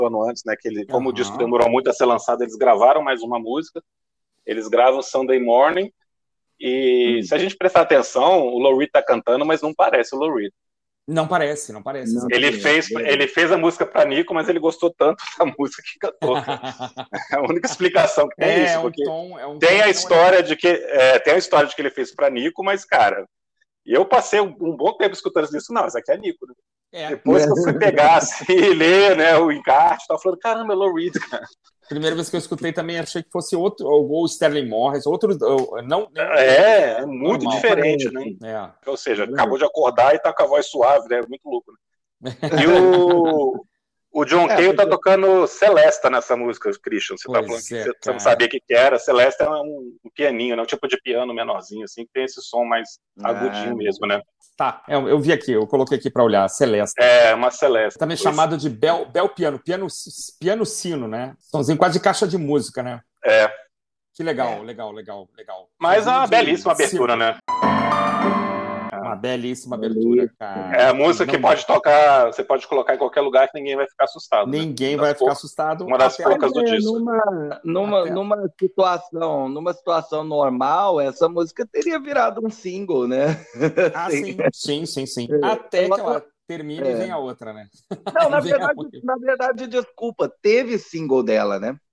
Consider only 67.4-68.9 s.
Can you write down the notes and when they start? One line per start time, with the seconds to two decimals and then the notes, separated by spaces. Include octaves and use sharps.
67.48 B5
67.62 G2 D3 A3 C4 C6
67.78 C6
67.92 D6
68.07 D6
68.22 A2 G3 D4 C6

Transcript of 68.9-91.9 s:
Uma belíssima abertura, cara. É a música que pode tocar, você pode colocar em qualquer lugar que ninguém vai ficar assustado. Né? Ninguém né? vai ficar assustado. Uma das poucas do disco. Numa, numa, numa, situação, numa situação normal, essa música teria virado um single, né? Ah, sim, sim, sim, sim. É. Até que ela termina é. e vem a outra, né? Não, na verdade, na verdade, desculpa, teve single dela, né?